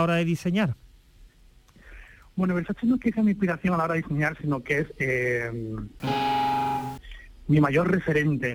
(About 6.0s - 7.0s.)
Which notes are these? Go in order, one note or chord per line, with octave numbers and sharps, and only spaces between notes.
C3 G#4